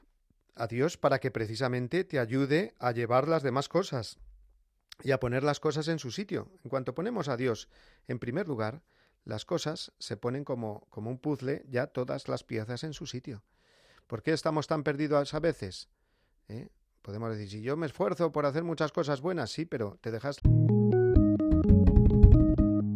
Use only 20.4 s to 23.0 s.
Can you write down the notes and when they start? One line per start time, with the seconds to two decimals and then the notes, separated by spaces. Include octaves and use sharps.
20.45 A#2 D#3
20.69 G#3
20.92 F#4
21.15 G#2 D#4
21.40 D#4
21.51 E2
21.64 F#2 G#3
21.87 G#2 G#3
21.96 A#2
22.05 G#2
22.10 A#2 G#3
22.23 G#2
22.32 A#2 D#4
22.40 G#2
22.49 A#2
22.58 G#2 D#4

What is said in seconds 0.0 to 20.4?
a Dios para que precisamente te ayude a llevar las demás cosas y a poner las cosas en su sitio. En cuanto ponemos a Dios en primer lugar, las cosas se ponen como, como un puzzle, ya todas las piezas en su sitio. ¿Por qué estamos tan perdidos a veces? ¿Eh? Podemos decir, si yo me esfuerzo por hacer muchas cosas buenas, sí, pero te dejas